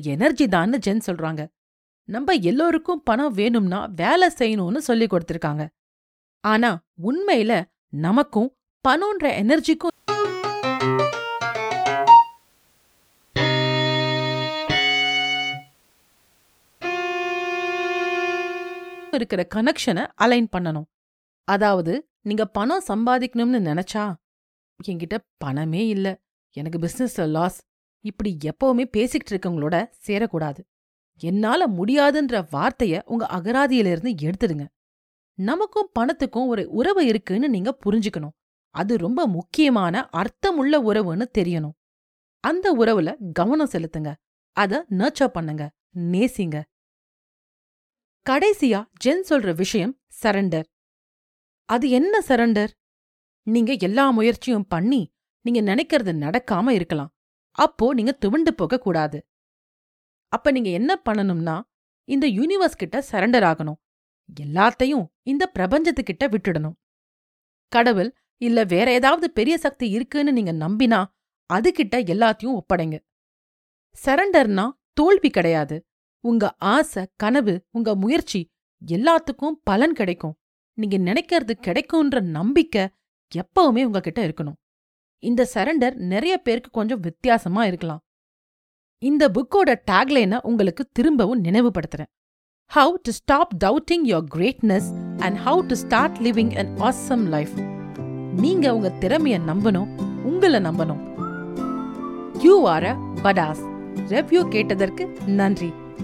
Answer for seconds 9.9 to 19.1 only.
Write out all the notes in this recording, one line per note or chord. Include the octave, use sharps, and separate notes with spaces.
G#4
F#4
G#4
C4
C3
D5
A#4
A#3
A3
F#4
C#3
A#5
C3 D#4
C#3 F#5
F4 F#4